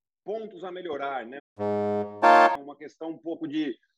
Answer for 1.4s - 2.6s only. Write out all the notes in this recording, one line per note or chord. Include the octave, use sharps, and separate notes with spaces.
G#2
A#3 D#4 F4 C#5 G5 A5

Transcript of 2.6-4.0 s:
Uma questão um pouco de